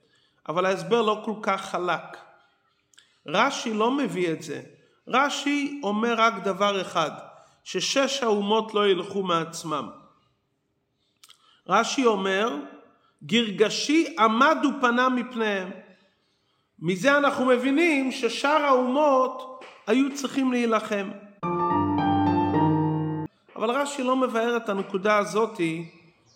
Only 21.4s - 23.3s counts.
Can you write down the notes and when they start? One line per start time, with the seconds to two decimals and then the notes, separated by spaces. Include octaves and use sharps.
21.43 F3 D6
21.59 A5
21.70 G2 A#5
21.98 G2 G5
22.26 F3 A5
22.53 D#3 A#5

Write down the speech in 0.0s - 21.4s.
אבל ההסבר לא כל כך חלק. רש"י לא מביא את זה. רש"י אומר רק דבר אחד, ששש האומות לא ילכו מעצמם. רש"י אומר, גרגשי עמד ופנה מפניהם. מזה אנחנו מבינים ששאר האומות היו צריכים להילחם.